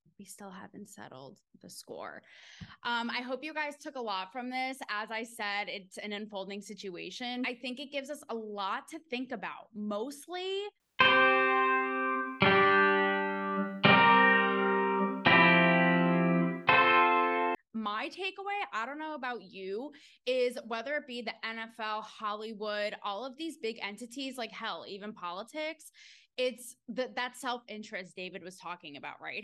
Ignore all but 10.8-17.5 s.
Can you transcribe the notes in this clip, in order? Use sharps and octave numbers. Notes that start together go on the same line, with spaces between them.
C4 G4 C5
G3 D4 G4
G3 C4 G4 A#4
F3 C4 E4 G4
C4 F4 A4 C5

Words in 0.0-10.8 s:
We still haven't settled the score. Um, I hope you guys took a lot from this. As I said, it's an unfolding situation. I think it gives us a lot to think about, mostly